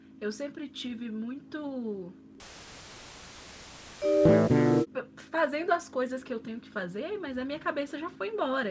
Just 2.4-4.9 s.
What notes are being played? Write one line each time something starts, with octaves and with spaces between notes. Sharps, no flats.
D#4 G4 D5
A2 E3
B2 D3 F4 F#4
E4 A#4